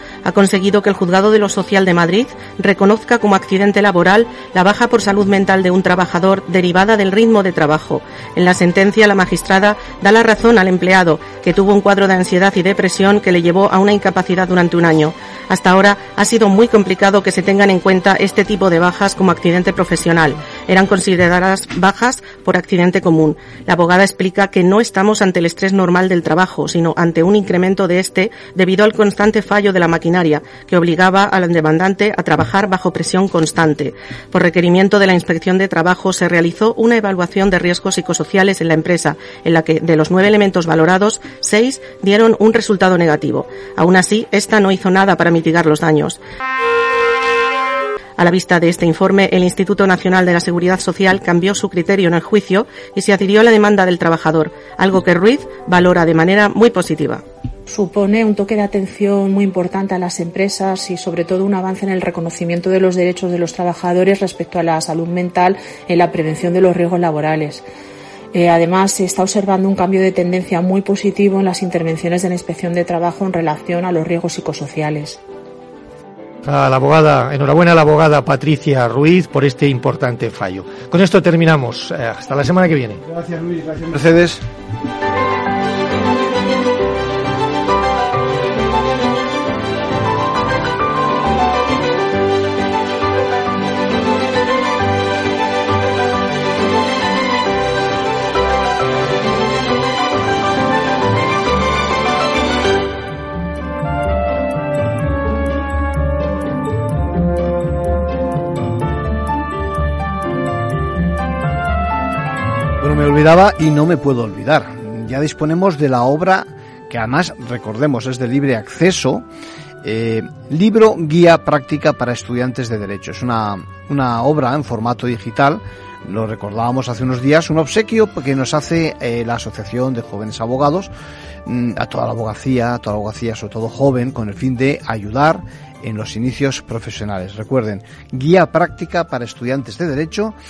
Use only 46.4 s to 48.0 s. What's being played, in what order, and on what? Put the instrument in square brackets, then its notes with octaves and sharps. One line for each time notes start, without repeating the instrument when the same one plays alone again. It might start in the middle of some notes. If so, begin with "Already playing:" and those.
Already playing: [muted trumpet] C4
[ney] A#4
C5
A#4
[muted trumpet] C4 [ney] A#4
[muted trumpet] C4 [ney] C#5
[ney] G#4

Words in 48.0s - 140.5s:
A la vista de este informe, el Instituto Nacional de la Seguridad Social cambió su criterio en el juicio y se adhirió a la demanda del trabajador, algo que Ruiz valora de manera muy positiva supone un toque de atención muy importante a las empresas y sobre todo un avance en el reconocimiento de los derechos de los trabajadores respecto a la salud mental en la prevención de los riesgos laborales. Eh, además, se está observando un cambio de tendencia muy positivo en las intervenciones de la inspección de trabajo en relación a los riesgos psicosociales. A la abogada, enhorabuena a la abogada Patricia Ruiz por este importante fallo. Con esto terminamos. Eh, hasta la semana que viene. Gracias Luis, gracias Mercedes. Me olvidaba y no me puedo olvidar. Ya disponemos de la obra que además, recordemos, es de libre acceso, eh, libro guía práctica para estudiantes de derecho. Es una, una obra en formato digital lo recordábamos hace unos días, un obsequio que nos hace eh, la Asociación de Jóvenes Abogados mm, a toda la abogacía, a toda la abogacía, sobre todo joven, con el fin de ayudar en los inicios profesionales. Recuerden, guía práctica para estudiantes de Derecho,